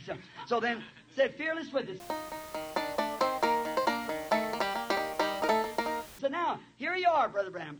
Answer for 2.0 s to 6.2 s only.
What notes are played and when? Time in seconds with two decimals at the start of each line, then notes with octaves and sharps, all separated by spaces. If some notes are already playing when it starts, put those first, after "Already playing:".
Already playing: F4
2.10 D#4
2.32 D#4
2.54 D#3
2.76 D#3 D4 D5
2.98 A3 D4 D5
3.21 D#3 C4 C5
3.43 D#3 A#3 A#4
3.65 D#3
3.77 C5
3.87 A#3 D4 A#4
4.09 D#3
4.31 D#3 A3 A4
4.53 A#3
4.60 G3 G4
4.75 A#3
4.90 G3 G4
4.97 D#3
5.19 G3 D#4 G4
5.42 D#4 A#4
5.49 A3 A4
5.64 A#3
5.78 A#3 A#4
5.86 D#4